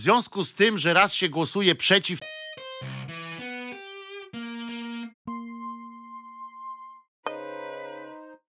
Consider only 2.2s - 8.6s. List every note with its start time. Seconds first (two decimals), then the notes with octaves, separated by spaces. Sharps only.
2.22 D#5
2.58 C5
2.82 C2
3.09 E3
3.39 B3
3.72 G4
4.34 A#3
4.69 A#3
5.27 A#3 C6
7.26 C#3 D#4 B4 C5 D#5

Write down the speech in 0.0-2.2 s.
związku z tym, że raz się głosuje przeciw,